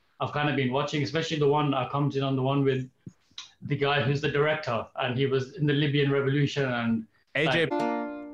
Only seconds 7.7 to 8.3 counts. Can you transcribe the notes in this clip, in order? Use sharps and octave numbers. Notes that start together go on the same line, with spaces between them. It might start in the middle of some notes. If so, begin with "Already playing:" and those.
Already playing: D4 F4
A#3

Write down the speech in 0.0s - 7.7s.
I've kind of been watching, especially the one I commented on the one with the guy who's the director, and he was in the Libyan Revolution, and AJ Like-